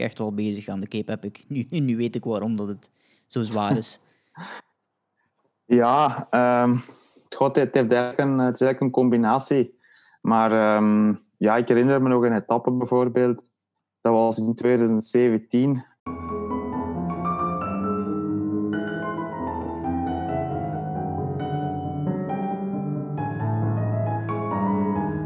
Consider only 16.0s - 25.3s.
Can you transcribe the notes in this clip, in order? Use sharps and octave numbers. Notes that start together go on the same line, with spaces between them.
E2 C#6
G#3 C#6
B3 B5
E2 A5
F3
C#6
F3
D6
F3 D6
G2 E6
G#3 E6
D#3
G#2
G#3
E3 F#6
F#6
E3
C6
E3 B5
A#5
E2
A5
E3 A5
F2 G5
E3 F#5
C#3 E5
G#1 F5
G#1 F#5
F#2 G5
C#3
D3 F#5
F#2
D3
F#3
G3 G5
G3
D3
D3
A1 G#5
A2 A5
A1
D#5
A1
E5
E3 G#5
G#3 C#6
G2 A#5
B5
G#3
A#5
D#2 G#5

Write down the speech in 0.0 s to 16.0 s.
echt wel bezig aan de Cape Epic. Nu, nu weet ik waarom dat het zo zwaar is. ja, um, God, het, heeft eigenlijk een, het is eigenlijk een combinatie. Maar um, ja, ik herinner me nog een etappe bijvoorbeeld. Dat was in 2017.